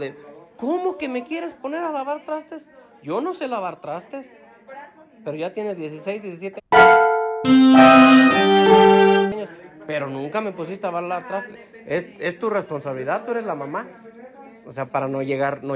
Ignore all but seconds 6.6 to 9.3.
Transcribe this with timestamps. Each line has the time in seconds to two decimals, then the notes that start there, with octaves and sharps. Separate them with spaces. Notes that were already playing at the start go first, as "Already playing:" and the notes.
6.72 A4 F5 F#5 B5
7.45 C4
7.74 E3 D#5 E5 G5 E6
8.31 G3 D4 G4
8.66 A4